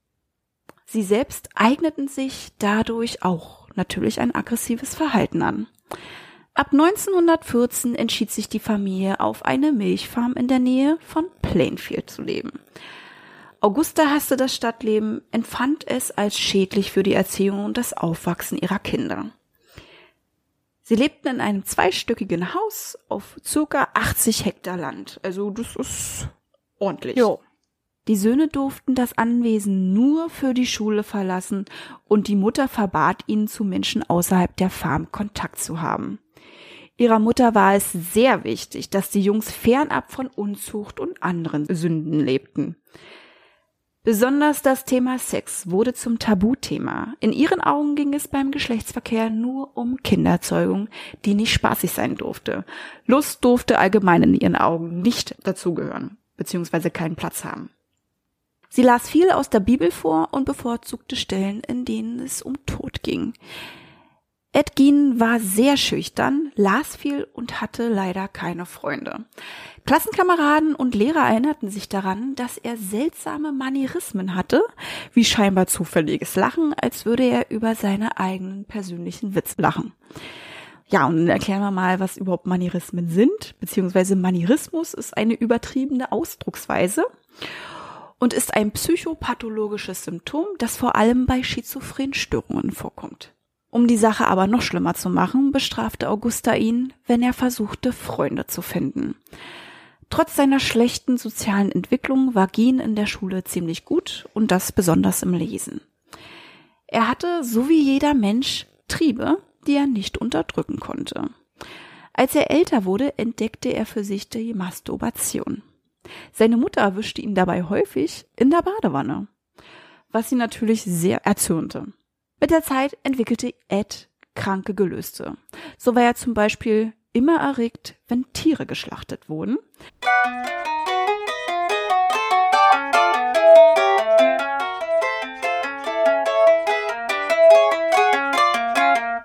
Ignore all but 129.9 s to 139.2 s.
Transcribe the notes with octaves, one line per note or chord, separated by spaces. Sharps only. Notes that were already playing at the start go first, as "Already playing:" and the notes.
B4 D5 F#5
B3
D4 F4
D#4
F#4 B4
G#4
B4 D#5
F4
G#4 B4 D#5
F#4
D#5
A4 C5
F#4
A4 D5 G5
C#4
F4 A4 D5
B3
E4 G#4
D#4
G4 A#4 C#5
A3
C4 F4
C#4
F#4 A#4
E4
A4 C5 E5
C4
F4 A4 C5
C#4
E4 A4 D5
C#4
E4 A4 C#5
E4
G#4 B4 E5
A#3
D4 G4 B4
E4
G#4 C#5
E4
G#4 C#5 F#5
C#4
F4 A4 D5
A#3
C#4 F4
A#3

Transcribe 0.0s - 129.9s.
Sie selbst eigneten sich dadurch auch natürlich ein aggressives Verhalten an. Ab 1914 entschied sich die Familie auf eine Milchfarm in der Nähe von Plainfield zu leben. Augusta hasste das Stadtleben, empfand es als schädlich für die Erziehung und das Aufwachsen ihrer Kinder. Sie lebten in einem zweistöckigen Haus auf circa 80 Hektar Land. Also das ist ordentlich. Jo. Die Söhne durften das Anwesen nur für die Schule verlassen und die Mutter verbat ihnen zu Menschen außerhalb der Farm Kontakt zu haben. Ihrer Mutter war es sehr wichtig, dass die Jungs fernab von Unzucht und anderen Sünden lebten. Besonders das Thema Sex wurde zum Tabuthema. In ihren Augen ging es beim Geschlechtsverkehr nur um Kinderzeugung, die nicht spaßig sein durfte. Lust durfte allgemein in ihren Augen nicht dazugehören, beziehungsweise keinen Platz haben. Sie las viel aus der Bibel vor und bevorzugte Stellen, in denen es um Tod ging. Ed Gein war sehr schüchtern, las viel und hatte leider keine Freunde. Klassenkameraden und Lehrer erinnerten sich daran, dass er seltsame Manierismen hatte, wie scheinbar zufälliges Lachen, als würde er über seine eigenen persönlichen Witz lachen. Ja, und dann erklären wir mal, was überhaupt Manierismen sind, beziehungsweise Manierismus ist eine übertriebene Ausdrucksweise und ist ein psychopathologisches Symptom, das vor allem bei schizophrenen Störungen vorkommt. Um die Sache aber noch schlimmer zu machen, bestrafte Augusta ihn, wenn er versuchte, Freunde zu finden. Trotz seiner schlechten sozialen Entwicklung war Gein in der Schule ziemlich gut und das besonders im Lesen. Er hatte, so wie jeder Mensch, Triebe, die er nicht unterdrücken konnte. Als er älter wurde, entdeckte er für sich die Masturbation. Seine Mutter erwischte ihn dabei häufig in der Badewanne, was ihn natürlich sehr erzürnte. Mit der Zeit entwickelte Ed kranke Gelüste. So war er zum Beispiel immer erregt, wenn Tiere geschlachtet wurden.